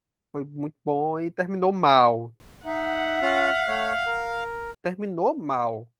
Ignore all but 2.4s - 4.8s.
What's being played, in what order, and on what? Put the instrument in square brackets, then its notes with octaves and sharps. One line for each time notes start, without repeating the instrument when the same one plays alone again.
[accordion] D#4 [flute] E5 [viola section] F#5
[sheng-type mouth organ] C#4 F4 [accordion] F5
[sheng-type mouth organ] A3 C#5
A#4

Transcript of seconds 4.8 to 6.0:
Terminou mal.